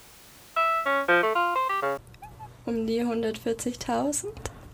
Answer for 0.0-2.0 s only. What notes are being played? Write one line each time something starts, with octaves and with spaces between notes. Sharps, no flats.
E5
C#4
F3
A3
F4
C5
G4
C#3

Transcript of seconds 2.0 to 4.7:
um die 140.000.